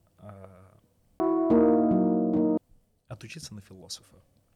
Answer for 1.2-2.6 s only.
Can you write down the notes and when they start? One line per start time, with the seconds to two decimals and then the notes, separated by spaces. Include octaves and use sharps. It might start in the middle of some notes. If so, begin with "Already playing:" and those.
Already playing: E4 F#4
1.50 A#3 D#4
1.91 F#3
2.33 A#3 D#4